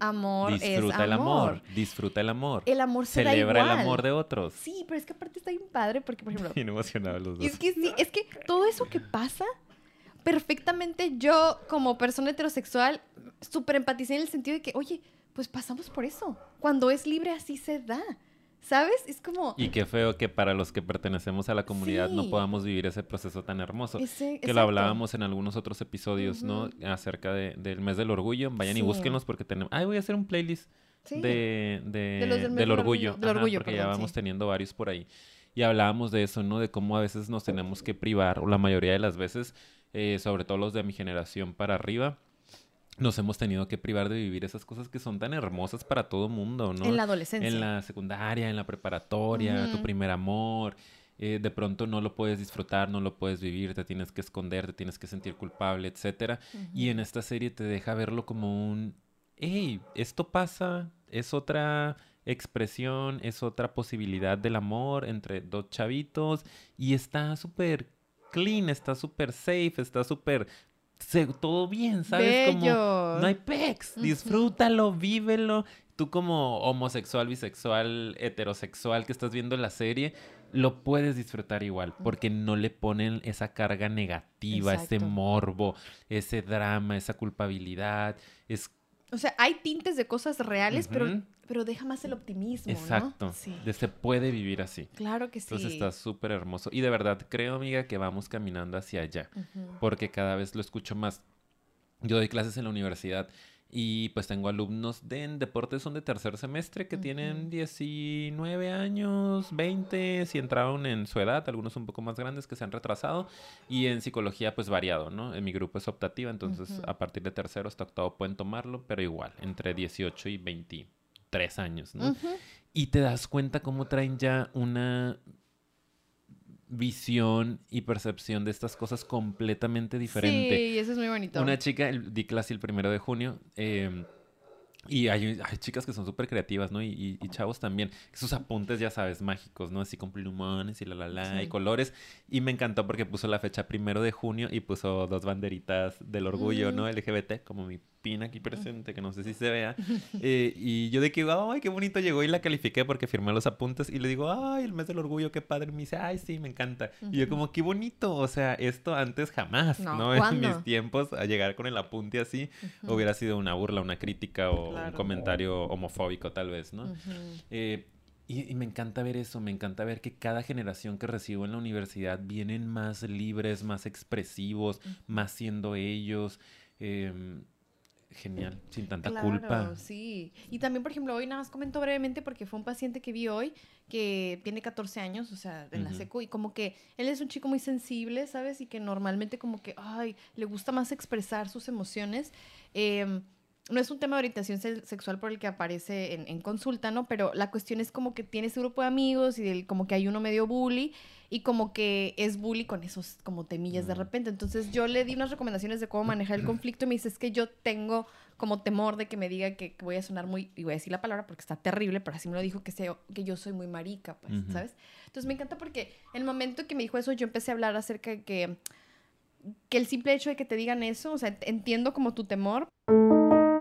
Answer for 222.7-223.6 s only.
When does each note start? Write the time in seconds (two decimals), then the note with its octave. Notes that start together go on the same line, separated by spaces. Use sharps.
222.88 A3
223.10 D#4
223.31 D#4